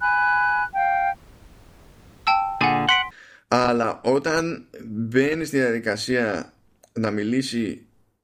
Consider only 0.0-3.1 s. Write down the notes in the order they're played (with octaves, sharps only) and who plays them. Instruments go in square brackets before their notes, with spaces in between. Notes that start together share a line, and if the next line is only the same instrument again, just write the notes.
[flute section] G#5 B5 F#6
F5 G5
[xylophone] G5 A5 E6
[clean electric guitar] A#2 D3 G#4 [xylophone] F#5 G#5
[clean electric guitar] F#5 [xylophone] C6 B6 D7